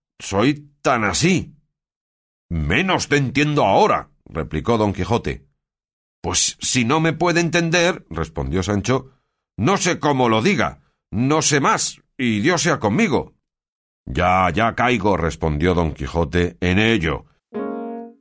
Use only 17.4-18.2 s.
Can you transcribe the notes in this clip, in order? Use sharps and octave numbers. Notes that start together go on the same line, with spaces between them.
G#3 A#3 C#4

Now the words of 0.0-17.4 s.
soy tan así. Menos te entiendo ahora, replicó don Quijote. Pues si no me puede entender, respondió Sancho, no sé cómo lo diga, no sé más, y Dios sea conmigo. Ya, ya caigo, respondió don Quijote, en ello.